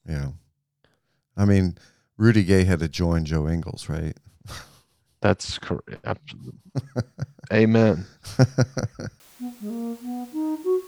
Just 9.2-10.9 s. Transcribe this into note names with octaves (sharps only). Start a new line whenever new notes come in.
B3
G#3
A#3
B3
D#4
F#4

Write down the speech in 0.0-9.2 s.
Yeah. I mean, Rudy Gay had to join Joe Ingles, right? That's correct. Amen.